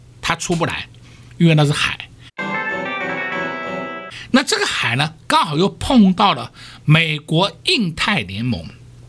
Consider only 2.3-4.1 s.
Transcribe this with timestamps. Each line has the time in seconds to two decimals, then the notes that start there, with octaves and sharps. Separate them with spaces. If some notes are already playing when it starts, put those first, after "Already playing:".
2.39 E2 D3 G3 D4 C5
2.54 A4
2.70 E2 C3 F#3
2.85 G4
3.00 E2 C3 F#3 F#4
3.09 E4
3.17 F#4
3.32 E2 C3 F#3 E4
3.63 E2 C3 F#3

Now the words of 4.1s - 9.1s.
那这个海呢，刚好又碰到了美国印太联盟。